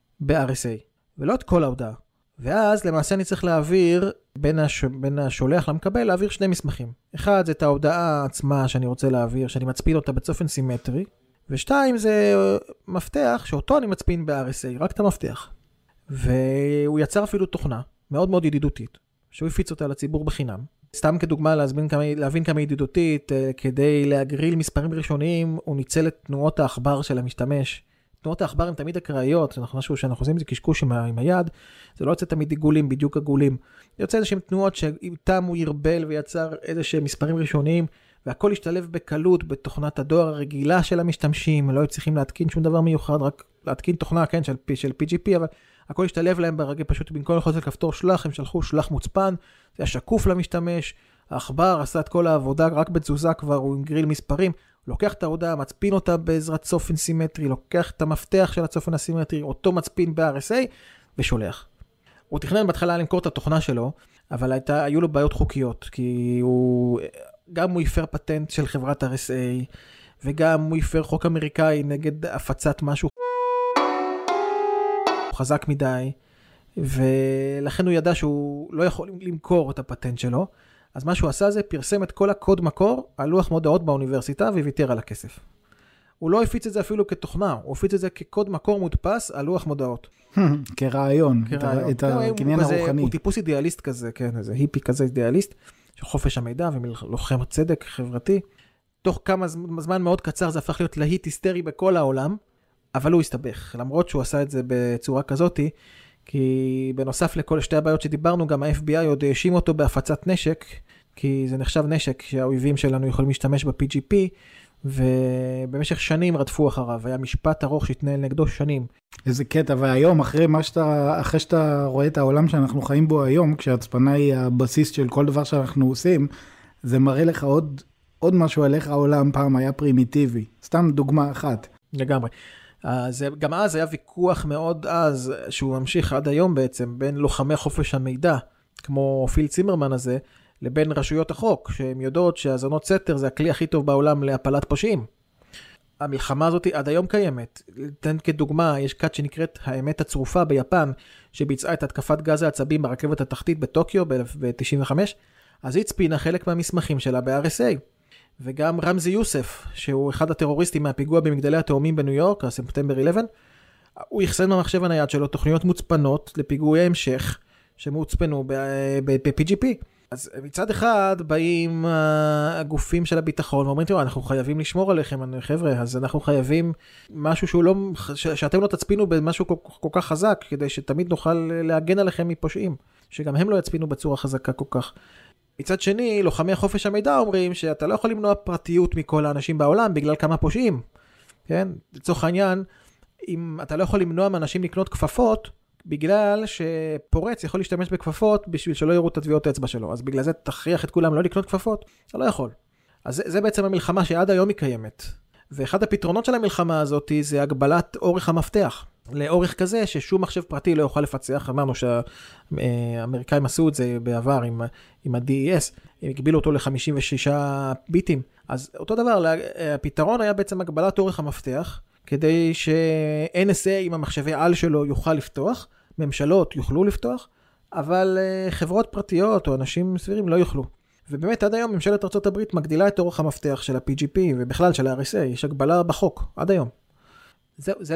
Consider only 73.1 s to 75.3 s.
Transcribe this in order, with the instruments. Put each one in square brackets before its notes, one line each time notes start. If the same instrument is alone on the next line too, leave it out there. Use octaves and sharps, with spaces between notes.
[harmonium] B4
[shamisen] D4 E4 C#5 [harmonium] F#4
[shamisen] F4 [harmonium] G4 G#4
[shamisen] E4 F#4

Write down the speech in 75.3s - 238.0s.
חזק מדי, ולכן הוא ידע שהוא לא יכול למכור את הפטנט שלו. אז מה שהוא עשה זה פרסם את כל הקוד מקור על לוח מודעות באוניברסיטה וויתר על הכסף. הוא לא הפיץ את זה אפילו כתוכנה, הוא הפיץ את זה כקוד מקור מודפס על לוח מודעות. כרעיון, את הקניין הרוחני. הוא טיפוס אידיאליסט כזה, כן, איזה היפי כזה אידיאליסט, של חופש המידע ולוחם צדק חברתי. תוך כמה זמן מאוד קצר זה הפך להיות להיט היסטרי בכל העולם, אבל הוא הסתבך, למרות שהוא עשה את זה בצורה כזאתי, כי בנוסף לכל שתי הבעיות שדיברנו, גם ה-FBI עוד האשים אותו בהפצת נשק, כי זה נחשב נשק שהאויבים שלנו יכולים להשתמש ב-PGP, ובמשך שנים רדפו אחריו, היה משפט ארוך שהתנהל נגדו שנים. איזה קטע, והיום אחרי מה שאתה, אחרי שאתה רואה את העולם שאנחנו חיים בו היום, כשהצפנה היא הבסיס של כל דבר שאנחנו עושים, זה מראה לך עוד, עוד משהו על איך העולם פעם היה פרימיטיבי. סתם דוגמה אחת. לגמרי. אז גם אז היה ויכוח מאוד עז, שהוא ממשיך עד היום בעצם, בין לוחמי חופש המידע, כמו פיל צימרמן הזה, לבין רשויות החוק, שהן יודעות שהאזנות סתר זה הכלי הכי טוב בעולם להפלת פושעים. המלחמה הזאת עד היום קיימת. אתן כדוגמה, יש כת שנקראת האמת הצרופה ביפן, שביצעה את התקפת גז העצבים ברכבת התחתית בטוקיו ב-95, אז היא הצפינה חלק מהמסמכים שלה ב-RSA. וגם רמזי יוסף, שהוא אחד הטרוריסטים מהפיגוע במגדלי התאומים בניו יורק, הספטמבר 11, הוא אחסן במחשב הנייד שלו תוכניות מוצפנות לפיגועי המשך שמוצפנו ב-PGP. אז מצד אחד באים הגופים של הביטחון ואומרים תראו אנחנו חייבים לשמור עליכם חבר'ה אז אנחנו חייבים משהו שהוא לא שאתם לא תצפינו במשהו כל, כל כך חזק כדי שתמיד נוכל להגן עליכם מפושעים שגם הם לא יצפינו בצורה חזקה כל כך. מצד שני לוחמי חופש המידע אומרים שאתה לא יכול למנוע פרטיות מכל האנשים בעולם בגלל כמה פושעים. כן לצורך העניין אם אתה לא יכול למנוע מאנשים לקנות כפפות בגלל שפורץ יכול להשתמש בכפפות בשביל שלא יראו את הטביעות האצבע שלו, אז בגלל זה תכריח את כולם לא לקנות כפפות? אתה לא יכול. אז זה, זה בעצם המלחמה שעד היום היא קיימת. ואחד הפתרונות של המלחמה הזאת זה הגבלת אורך המפתח. לאורך כזה ששום מחשב פרטי לא יוכל לפצח, אמרנו שהאמריקאים עשו את זה בעבר עם, עם ה-DES, הם הגבילו אותו ל-56 ביטים. אז אותו דבר, הפתרון היה בעצם הגבלת אורך המפתח, כדי ש-NSA עם המחשבי על שלו יוכל לפתוח, ממשלות יוכלו לפתוח, אבל uh, חברות פרטיות או אנשים סבירים לא יוכלו. ובאמת עד היום ממשלת ארה"ב מגדילה את אורך המפתח של ה-PGP ובכלל של ה-RSA, יש הגבלה בחוק, עד היום. זה, זה